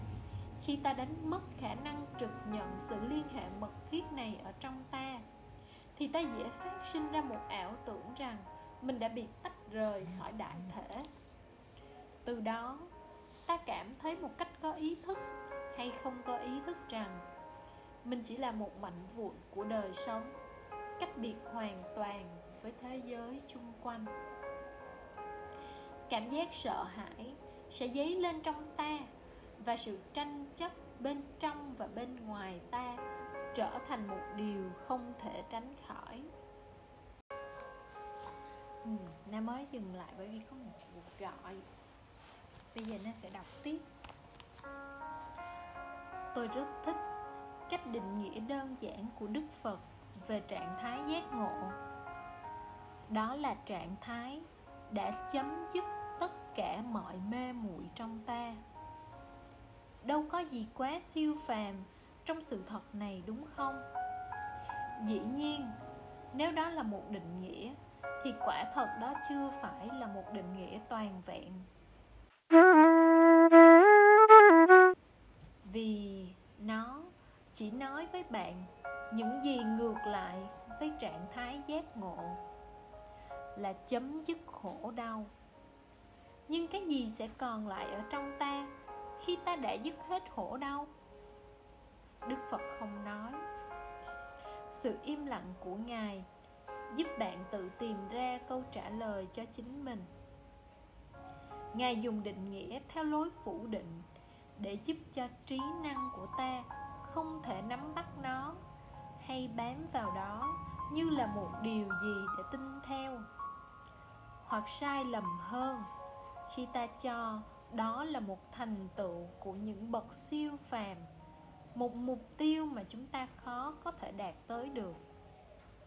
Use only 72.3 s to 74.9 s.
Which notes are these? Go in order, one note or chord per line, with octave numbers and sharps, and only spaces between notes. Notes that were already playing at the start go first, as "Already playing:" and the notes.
E4
F#4
D#4
E4
E4
G#4
A4
A4
G#4
E4
F#4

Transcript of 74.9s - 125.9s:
vì nó chỉ nói với bạn những gì ngược lại với trạng thái giác ngộ là chấm dứt khổ đau. Nhưng cái gì sẽ còn lại ở trong ta khi ta đã dứt hết khổ đau? Đức phật không nói. Sự im lặng của ngài giúp bạn tự tìm ra câu trả lời cho chính mình. Ngài dùng định nghĩa theo lối phủ định để giúp cho trí năng của ta không thể nắm bắt nó hay bám vào đó như là một điều gì để tin theo. Hoặc sai lầm hơn, khi ta cho đó là một thành tựu của những bậc siêu phàm, một mục tiêu mà chúng ta khó có thể đạt tới được.